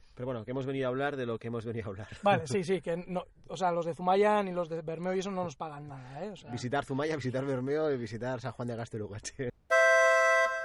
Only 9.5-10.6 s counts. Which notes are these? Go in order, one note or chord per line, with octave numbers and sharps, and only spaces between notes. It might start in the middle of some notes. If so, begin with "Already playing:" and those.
C5 E5